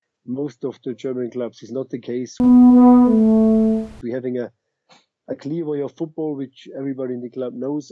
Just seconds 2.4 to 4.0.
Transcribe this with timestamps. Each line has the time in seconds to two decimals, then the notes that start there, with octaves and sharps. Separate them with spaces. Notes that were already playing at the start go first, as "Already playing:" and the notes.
Already playing: B3
2.72 B3
3.07 A3